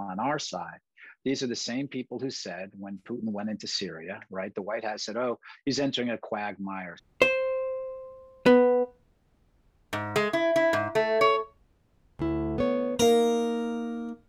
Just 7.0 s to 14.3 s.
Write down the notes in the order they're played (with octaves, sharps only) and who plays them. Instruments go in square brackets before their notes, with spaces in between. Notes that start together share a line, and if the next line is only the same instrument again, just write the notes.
[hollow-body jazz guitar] C5
B3
[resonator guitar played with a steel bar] G#2
G#3
E4
E4
G#2
A3
C#5
[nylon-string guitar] D2 E4
B3 C#5
[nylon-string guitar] A#3 D#4 F5 [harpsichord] A#4